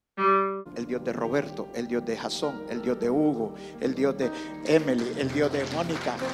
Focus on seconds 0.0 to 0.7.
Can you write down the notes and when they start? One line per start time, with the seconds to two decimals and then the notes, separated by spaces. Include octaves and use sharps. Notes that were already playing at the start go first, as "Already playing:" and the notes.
0.18 G3